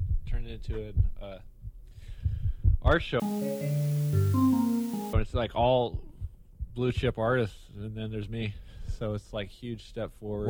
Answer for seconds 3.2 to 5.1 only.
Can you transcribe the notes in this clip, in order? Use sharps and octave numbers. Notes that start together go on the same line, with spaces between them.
G#3
C#3
D3
G2
C4
A#3
G#3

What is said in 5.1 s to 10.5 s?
And it's like all blue chip artists, and then there's me. So it's like huge step forward.